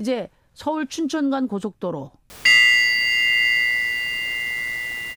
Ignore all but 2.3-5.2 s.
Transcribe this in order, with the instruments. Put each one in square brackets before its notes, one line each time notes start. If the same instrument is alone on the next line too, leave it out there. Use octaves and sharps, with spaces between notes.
[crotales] B6 C7 F7